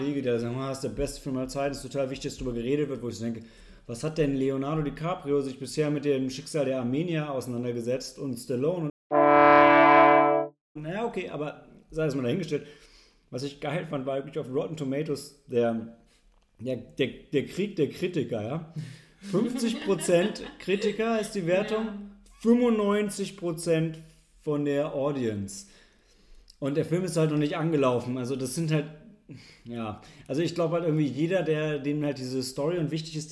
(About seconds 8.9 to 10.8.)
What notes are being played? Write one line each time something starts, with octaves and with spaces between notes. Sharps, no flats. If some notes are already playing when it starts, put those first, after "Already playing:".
D3 E4